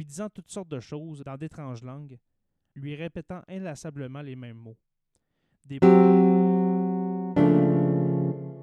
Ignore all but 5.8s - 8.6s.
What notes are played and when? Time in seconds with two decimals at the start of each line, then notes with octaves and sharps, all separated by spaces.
5.82 F#3 C4 G4
7.36 C#3 F3 A3 A#3 D4